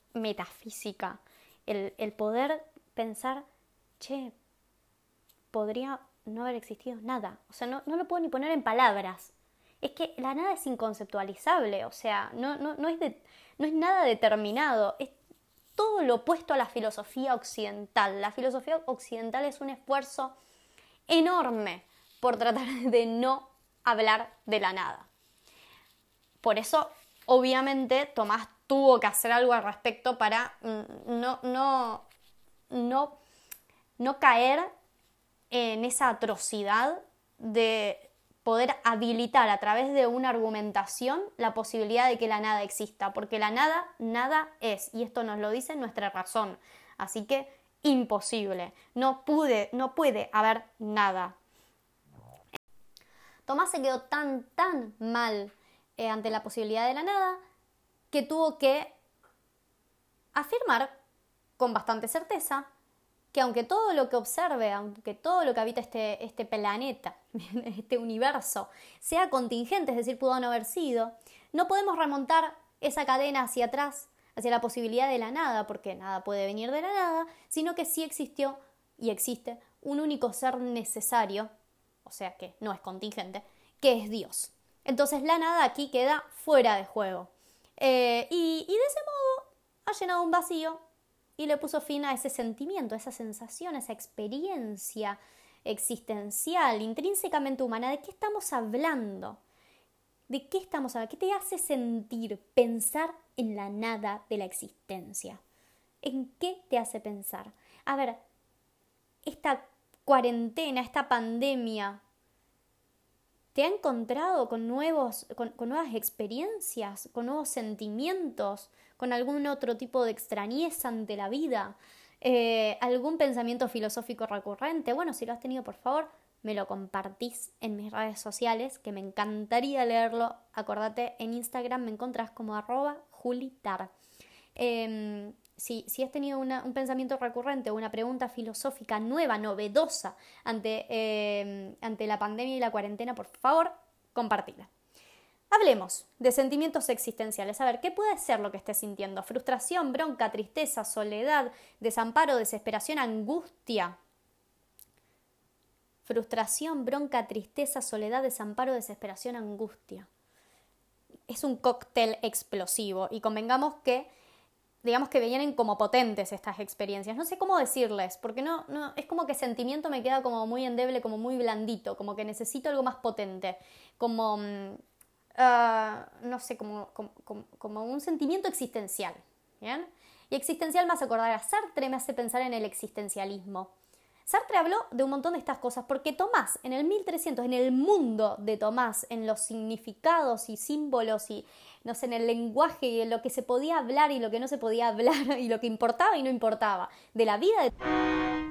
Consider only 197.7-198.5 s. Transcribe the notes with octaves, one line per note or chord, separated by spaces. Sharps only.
B2 F3 D#4 F#4 C6